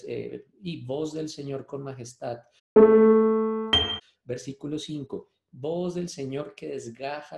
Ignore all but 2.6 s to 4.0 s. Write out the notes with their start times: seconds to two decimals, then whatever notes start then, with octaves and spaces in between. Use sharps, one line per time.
2.76 A3
3.73 G7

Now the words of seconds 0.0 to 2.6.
eh, y voz del Señor con majestad.